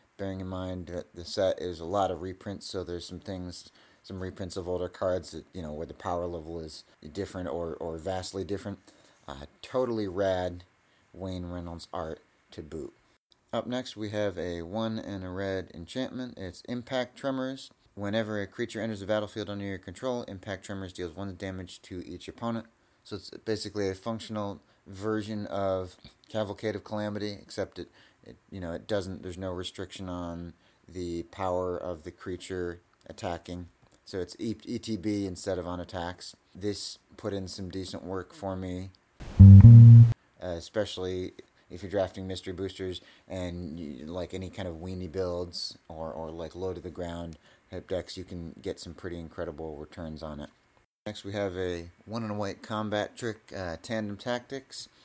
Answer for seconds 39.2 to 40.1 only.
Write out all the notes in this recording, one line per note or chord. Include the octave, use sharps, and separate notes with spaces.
G2
A#2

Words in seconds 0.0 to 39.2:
Bearing in mind that the set is a lot of reprints, so there's some things, some reprints of older cards that you know where the power level is different or or vastly different. Uh, totally rad Wayne Reynolds art to boot. Up next, we have a one and a red enchantment. It's Impact Tremors. Whenever a creature enters the battlefield under your control, Impact Tremors deals one damage to each opponent. So it's basically a functional version of Cavalcade of Calamity, except it, it you know, it doesn't. There's no restriction on the power of the creature attacking. So it's ETB instead of on attacks. This put in some decent work for me.